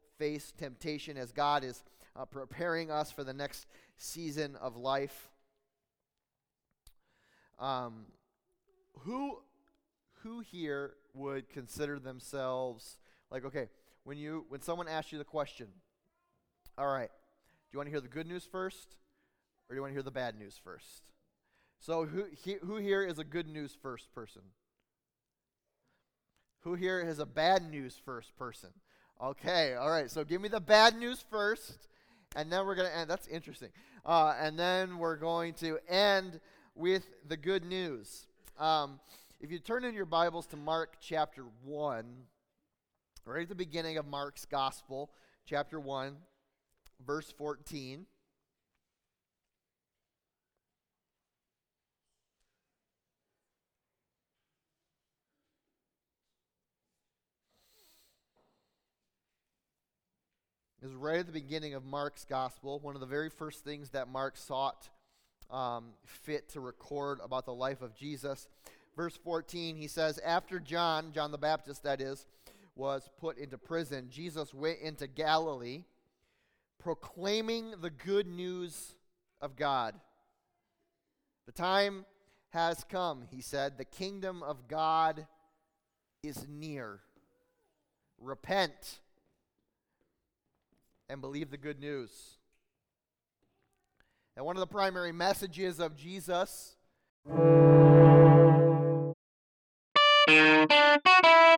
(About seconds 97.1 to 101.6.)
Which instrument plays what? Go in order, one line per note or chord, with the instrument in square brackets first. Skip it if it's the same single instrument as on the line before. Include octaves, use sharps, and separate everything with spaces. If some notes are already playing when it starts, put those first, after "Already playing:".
[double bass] D3 E3
[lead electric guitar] D5
D#3
D4
F#4
E4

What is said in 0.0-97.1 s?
face temptation as God is uh, preparing us for the next season of life. Um, who, who here would consider themselves like okay when you when someone asks you the question, all right, do you want to hear the good news first, or do you want to hear the bad news first? So who he, who here is a good news first person? Who here is a bad news first person? Okay, all right. So give me the bad news first, and then we're going to end. That's interesting. Uh, and then we're going to end with the good news. Um, if you turn in your Bibles to Mark chapter 1, right at the beginning of Mark's gospel, chapter 1, verse 14. Is right at the beginning of Mark's gospel. One of the very first things that Mark sought um, fit to record about the life of Jesus. Verse 14, he says, After John, John the Baptist, that is, was put into prison, Jesus went into Galilee proclaiming the good news of God. The time has come, he said. The kingdom of God is near. Repent and believe the good news. And one of the primary messages of Jesus